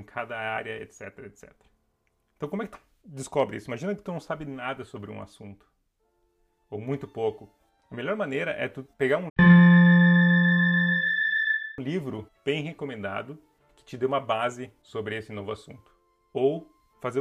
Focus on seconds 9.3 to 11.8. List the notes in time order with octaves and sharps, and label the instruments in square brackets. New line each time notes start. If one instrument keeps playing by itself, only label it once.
[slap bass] F3 [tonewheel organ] A6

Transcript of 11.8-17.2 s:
livro bem recomendado que te dê uma base sobre esse novo assunto. Ou fazer